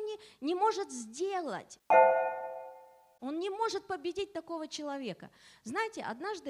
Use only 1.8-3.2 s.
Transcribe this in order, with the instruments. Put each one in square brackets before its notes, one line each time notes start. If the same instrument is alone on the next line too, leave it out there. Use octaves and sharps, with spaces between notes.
[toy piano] C5 E5 F#5 A5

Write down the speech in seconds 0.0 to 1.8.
не, не может сделать.